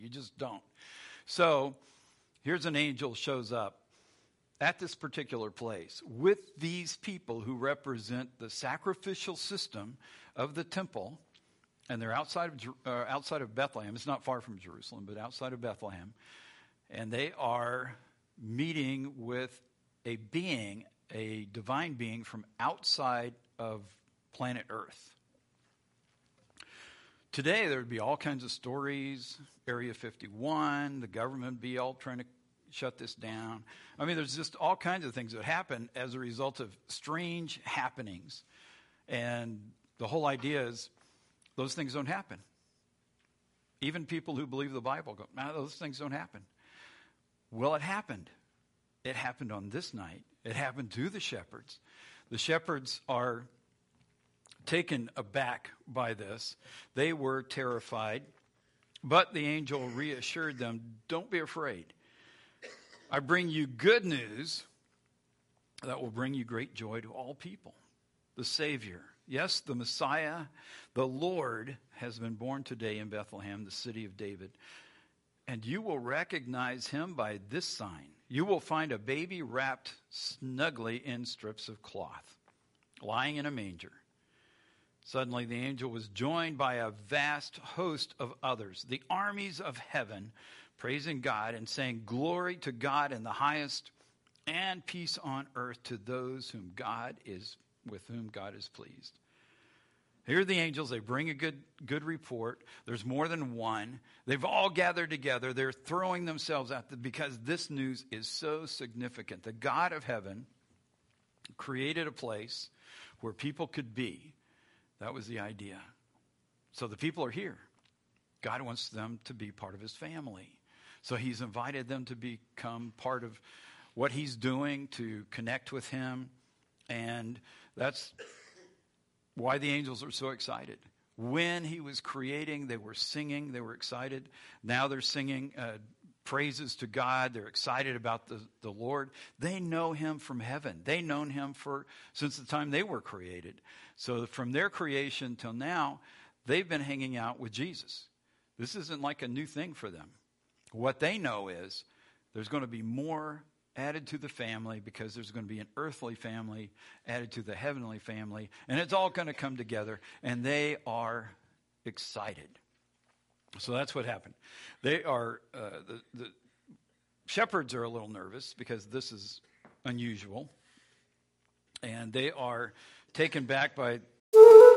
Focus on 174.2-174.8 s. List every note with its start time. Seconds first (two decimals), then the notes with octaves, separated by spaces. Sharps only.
174.34 A4
174.43 A#4
174.51 A4
174.60 B4